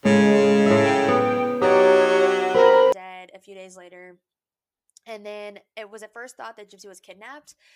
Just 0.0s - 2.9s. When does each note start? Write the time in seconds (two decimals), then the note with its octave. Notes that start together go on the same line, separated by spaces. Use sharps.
0.05 A2 C#3 G#3
0.66 A2 E5
0.84 G5
1.08 B3
1.62 F#3 D#4 G4 C#5 D5
2.54 C4 A#4 B5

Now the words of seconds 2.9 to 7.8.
dead a few days later. And then it was at first thought that Gypsy was kidnapped,